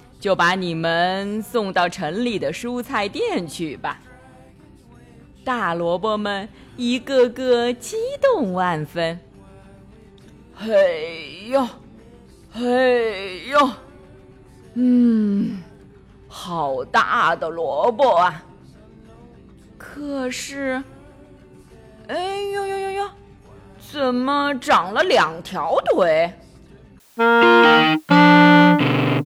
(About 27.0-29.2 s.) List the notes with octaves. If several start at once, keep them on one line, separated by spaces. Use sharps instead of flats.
A#3
F4
D#4 G5
F3 D4
B2 D3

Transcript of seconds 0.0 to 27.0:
就把你们送到城里的蔬菜店去吧。大萝卜们一个个激动万分。嘿呦，嘿呦！嗯，好大的萝卜啊！可是，哎呦呦呦呦，怎么长了两条腿？